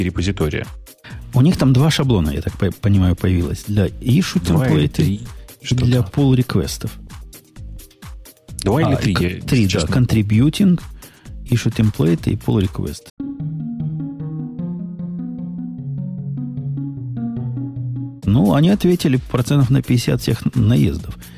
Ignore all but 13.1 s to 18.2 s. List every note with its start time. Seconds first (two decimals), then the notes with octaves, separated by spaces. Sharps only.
13.20 C#4
13.40 D#3
13.60 A#3
13.80 D#3
14.00 C#4
14.20 D#3
14.39 B3
14.59 F3
14.79 G#3
14.99 F3
15.19 B3
15.38 F3
15.58 B3
15.78 C#3
15.98 F#3
16.18 C#3
16.37 B3
16.57 C#3
16.77 C#4
16.97 B2
17.17 A#3
17.36 B2
17.57 C#4
17.76 B2
17.96 C#4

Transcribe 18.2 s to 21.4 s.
Ну, они ответили процентов на 50 всех наездов.